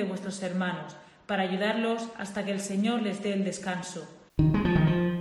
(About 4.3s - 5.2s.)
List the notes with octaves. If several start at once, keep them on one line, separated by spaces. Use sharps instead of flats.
D#3
G#3
F3
D#3
F3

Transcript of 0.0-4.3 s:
vuestros hermanos, para ayudarlos hasta que el Señor les dé el descanso,